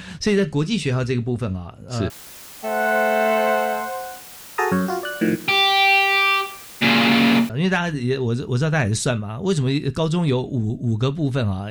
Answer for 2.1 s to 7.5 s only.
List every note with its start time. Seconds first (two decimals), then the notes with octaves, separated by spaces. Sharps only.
2.64 A3 C5 F#5
4.58 F#4 G#4 A4 A5 A#5 D#6
4.72 F#2 C#5
4.88 F4 F#4
5.03 D5 F#6
5.21 A2 D#3 F3
5.48 G4
6.82 A#2 C#3